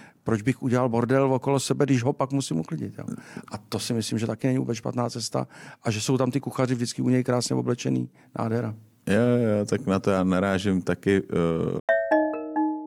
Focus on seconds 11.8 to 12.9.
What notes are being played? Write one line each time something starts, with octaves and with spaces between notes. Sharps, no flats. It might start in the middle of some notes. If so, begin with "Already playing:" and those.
C#5 E5
D#4 D#5
A#4
D#4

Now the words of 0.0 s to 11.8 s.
proč bych udělal bordel okolo sebe, když ho pak musím uklidit. Jo? A to si myslím, že taky není vůbec špatná cesta a že jsou tam ty kuchaři vždycky u něj krásně oblečený. Nádhera. Jo, jo, tak na to já narážím taky, uh,